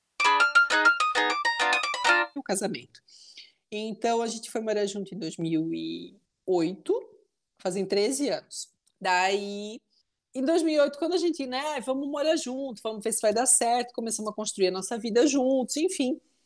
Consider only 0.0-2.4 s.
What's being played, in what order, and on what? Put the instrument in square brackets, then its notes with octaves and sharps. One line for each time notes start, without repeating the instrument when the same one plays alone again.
[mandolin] D6
D4 G#4 B5
F6
F6
B3 D#4 G#4 F#6
F6
D#6
B3 D#4 G#4
D6
A#5
B3 D4 F4
D#6
D6
B5
B3 D4 F4 A#5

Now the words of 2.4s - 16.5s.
O casamento. Então, a gente foi morar junto em 2008, fazem 13 anos. Daí, em 2008, quando a gente, né, vamos morar junto, vamos ver se vai dar certo, começamos a construir a nossa vida juntos, enfim.